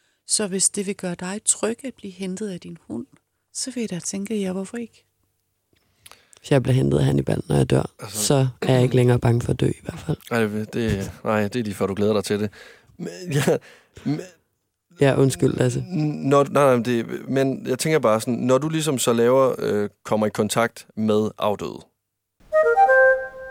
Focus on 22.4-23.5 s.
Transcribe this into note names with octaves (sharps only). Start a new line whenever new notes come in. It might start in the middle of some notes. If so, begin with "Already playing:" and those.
D#5
A#4
G5
C5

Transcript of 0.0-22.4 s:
Så hvis det vil gøre dig tryg at blive hentet af din hund, så vil jeg da tænke, ja, hvorfor ikke? Hvis jeg bliver hentet af Hannibal, når jeg dør, Altså- så er jeg ikke længere bange for at dø i hvert fald. Nej, det, det, nej, det er lige før, du glæder dig til det. Men, ja, men, Ja, undskyld, Lasse. når, nej, nej, men det, men jeg tænker bare sådan, når du ligesom så laver, øh, kommer i kontakt med afdøde,